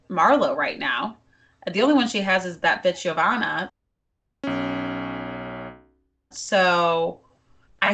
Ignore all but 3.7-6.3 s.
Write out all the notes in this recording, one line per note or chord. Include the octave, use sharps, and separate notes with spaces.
B1 C#4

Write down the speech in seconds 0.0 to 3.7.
Marlo right now. The only one she has is that bitch Yovanna.